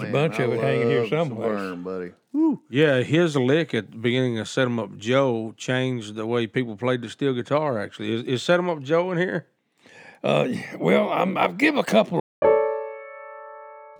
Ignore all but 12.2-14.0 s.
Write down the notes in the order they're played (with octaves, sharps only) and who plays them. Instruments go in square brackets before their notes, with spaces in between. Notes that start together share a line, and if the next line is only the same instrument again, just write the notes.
[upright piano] A4 C#5 D5